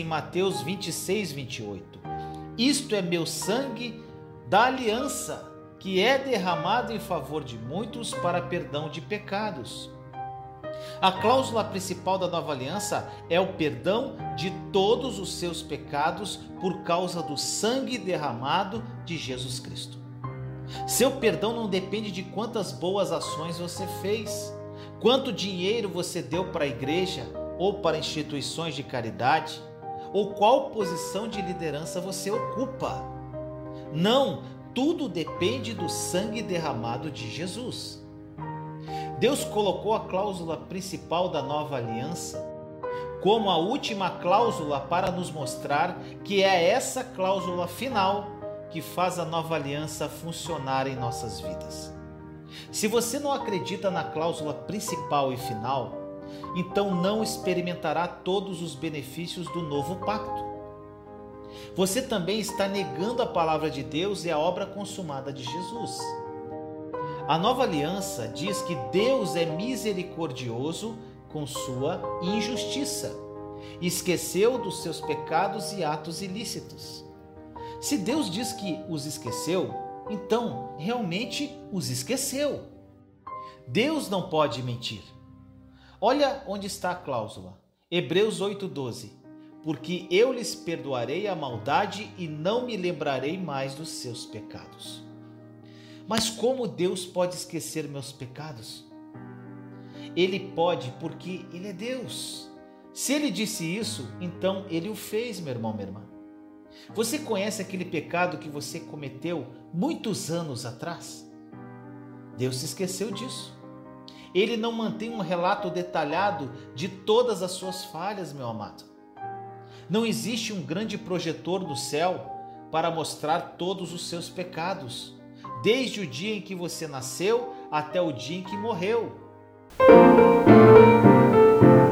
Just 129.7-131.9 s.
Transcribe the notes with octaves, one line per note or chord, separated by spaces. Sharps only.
C5
F3 A#3 D4 A#4
C4 C5
A#4
A#2 A3 D4 F4
A4
A#4
C3 G3 A#3 D4
A4
C3 F3 A3 D4